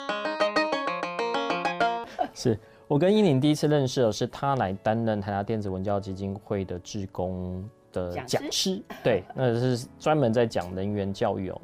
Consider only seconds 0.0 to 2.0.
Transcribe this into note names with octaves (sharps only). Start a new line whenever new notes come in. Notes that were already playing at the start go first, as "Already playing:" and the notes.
Already playing: C#4
G#3
D#4
G#3 D#5
D#4 D#5
C#4 C#5
F3
F3
A#3
C#4
F3
F3 G#5
A#3 F5